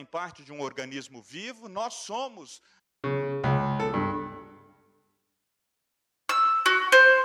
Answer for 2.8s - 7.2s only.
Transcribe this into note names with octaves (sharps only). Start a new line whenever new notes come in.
C#3
C#2
A4
G2
E6
F#4
C5